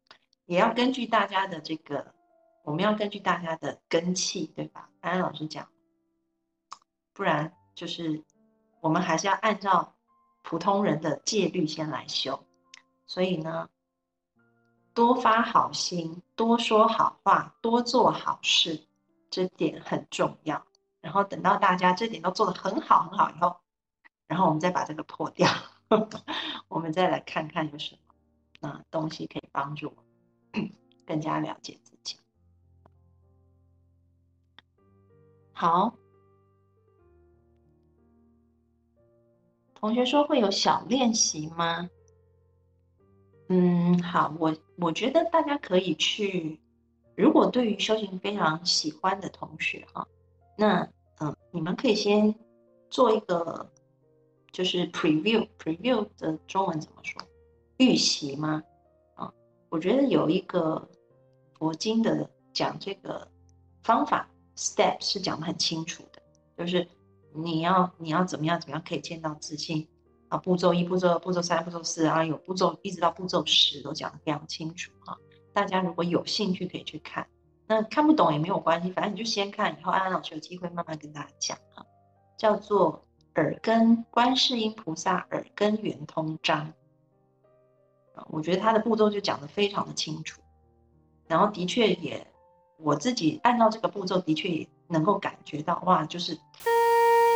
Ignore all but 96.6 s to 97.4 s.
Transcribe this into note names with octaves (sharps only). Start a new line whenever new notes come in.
A#4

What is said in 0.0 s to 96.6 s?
也要根据大家的这个，我们要根据大家的根气，对吧？安安老师讲，不然就是我们还是要按照普通人的戒律先来修。所以呢。多发好心，多说好话，多做好事，这点很重要。然后等到大家这点都做得很好很好以后，然后我们再把这个破掉，我们再来看看有什么那东西可以帮助我更加了解自己。好，同学说会有小练习吗？嗯，好，我我觉得大家可以去，如果对于修行非常喜欢的同学哈，那嗯，你们可以先做一个，就是 preview，preview 的中文怎么说？预习吗？啊，我觉得有一个佛经的讲这个 方法 step 是讲的很清楚的，就是你要你要怎么样怎么样可以见到自信。啊，步骤一、步骤二、步骤三、步骤四啊，有步骤一直到步骤十都讲得非常清楚哈。大家如果有兴趣可以去看，那看不懂也没有关系，反正你就先看，以后安安老师有机会慢慢跟大家讲啊。叫做耳根观世音菩萨耳根圆通章啊，我觉得他的步骤就讲得非常的清楚，然后的确也我自己按照这个步骤，的确也能够感觉到哇，就是